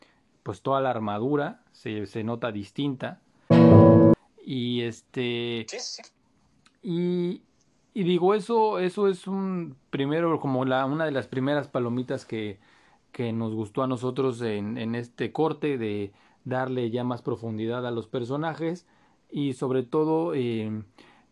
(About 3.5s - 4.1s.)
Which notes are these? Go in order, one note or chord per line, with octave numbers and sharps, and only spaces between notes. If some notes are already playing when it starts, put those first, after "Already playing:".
Already playing: A#2 E3 C#5
A2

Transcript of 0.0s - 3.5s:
pues toda la armadura se, se nota distinta